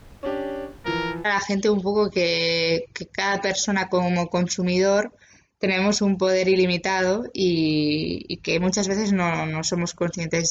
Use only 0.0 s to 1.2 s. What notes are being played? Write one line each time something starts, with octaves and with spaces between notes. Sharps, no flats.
C#4 D4 G4
E3 F3 A#4